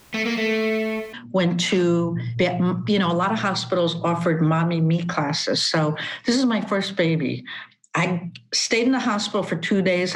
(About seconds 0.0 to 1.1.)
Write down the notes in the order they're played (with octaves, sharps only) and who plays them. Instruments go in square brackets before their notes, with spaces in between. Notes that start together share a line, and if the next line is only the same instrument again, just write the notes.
[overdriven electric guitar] A3
A#3
A3